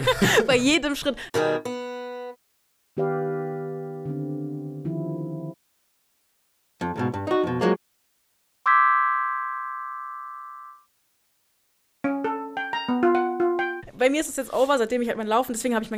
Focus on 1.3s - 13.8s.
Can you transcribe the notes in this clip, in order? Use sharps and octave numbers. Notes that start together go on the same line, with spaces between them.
B2 D#3 G3 G#4
B3
D#3 B3 G4 B4 D5 F5
D3 C4
D#3 F3 E4
F2
C#2 G#2 B2
G2
D#4 F#4
F2 B2
F3 F#3 G#3 A#3
C6 D6 E6 G6 G#6 B6
C#4
A4
G5
A#5
B3
F4
F#5
F4
G5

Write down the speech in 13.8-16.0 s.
Bei mir ist es jetzt over, seitdem ich halt mein Laufen, deswegen habe ich mein